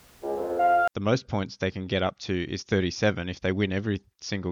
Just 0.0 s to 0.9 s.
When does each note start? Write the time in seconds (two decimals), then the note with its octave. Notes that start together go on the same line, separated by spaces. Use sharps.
0.23 C#2
0.37 F2
0.59 F5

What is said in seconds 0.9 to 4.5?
The most points they can get up to is 37 if they win every single